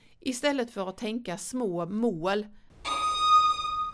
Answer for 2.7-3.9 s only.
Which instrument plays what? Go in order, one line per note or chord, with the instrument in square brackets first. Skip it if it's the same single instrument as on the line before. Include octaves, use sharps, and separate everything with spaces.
[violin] D#6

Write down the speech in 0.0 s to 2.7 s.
istället för att tänka små mål,